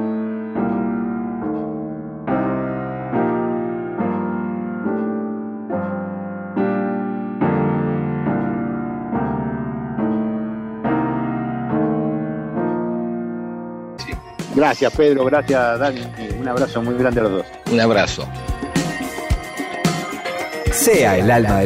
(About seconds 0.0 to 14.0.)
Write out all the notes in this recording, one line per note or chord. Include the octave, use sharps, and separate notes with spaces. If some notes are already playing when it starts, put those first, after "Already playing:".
Already playing: A2 A3 D#4
C2 A#2 G3 A#3
D#2 D#3 A3
C2 C3 G3 C4 D#4
A#2 F3 A#3 D#4 G4
G2 F3 A#3 F4
A2 A3 D4 G4
G2 F3 C4 F4
A#2 G3 D4 G4
F2 D3 G3 A#3
C2 A#2 G3 A#3 D4
D2 C3 G3 A#3
A2 A3 D#4
C2 C3 D#3 A#3 D#4
D#2 D#3 A3
A#2 F3 A#3 D#4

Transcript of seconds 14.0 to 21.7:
siempre. Gracias, Pedro, gracias, Dani, un abrazo muy grande a los dos. Un abrazo. Sea el alma de